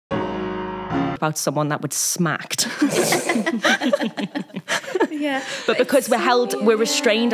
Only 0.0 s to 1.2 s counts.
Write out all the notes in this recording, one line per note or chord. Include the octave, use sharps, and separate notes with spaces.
G#1 G#2 F#3 C#5
D#2 C#3 F3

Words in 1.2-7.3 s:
about someone that was smacked. Yeah. But because we're held, we're restrained